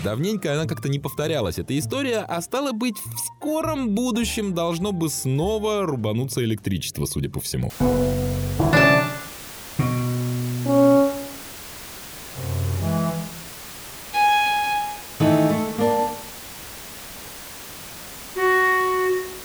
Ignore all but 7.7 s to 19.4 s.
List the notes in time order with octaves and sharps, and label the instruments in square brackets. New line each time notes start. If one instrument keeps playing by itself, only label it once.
[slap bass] F#1 [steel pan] B3
[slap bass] G#1 G3 [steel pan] D3 E4
[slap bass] C3 E3 F#3 [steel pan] C#4 [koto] D4 A5
[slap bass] B2
[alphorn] C#4
[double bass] F#2 C3
E3 G#3
[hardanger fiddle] G#5
[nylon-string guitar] D#3 E3 A3
A3
A#3 D4
[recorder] F#4